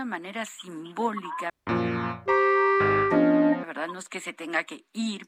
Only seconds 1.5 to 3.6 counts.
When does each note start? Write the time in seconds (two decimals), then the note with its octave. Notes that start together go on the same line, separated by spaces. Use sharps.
1.67 F#2 A#2 F3
2.28 G4 C5 A#5 C#6
2.80 G#1 G#2 F6
3.11 F3 B3 C#4 D4 D#5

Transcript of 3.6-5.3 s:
¿verdad? No es que se tenga que ir,